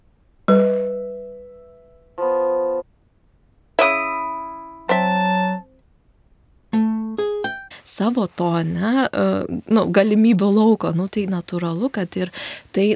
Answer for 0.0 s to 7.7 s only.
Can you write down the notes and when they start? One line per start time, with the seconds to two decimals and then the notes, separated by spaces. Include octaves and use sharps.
0.48 G3 B4 E5
2.18 F3 B3
3.79 C#3 E4 C#5 E5 D#6
4.89 F#3 C4 E5 A5
6.73 A3
7.18 G#4
7.44 G5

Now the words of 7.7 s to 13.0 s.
savo to, ne, uh, nu, galimybių lauko, nu, tai natūralu, kad ir tai